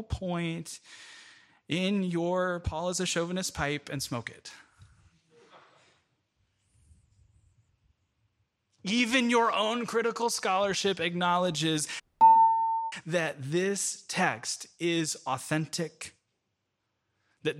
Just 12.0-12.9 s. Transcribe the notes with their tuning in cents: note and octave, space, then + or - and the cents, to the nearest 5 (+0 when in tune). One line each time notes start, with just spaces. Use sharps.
A5 +40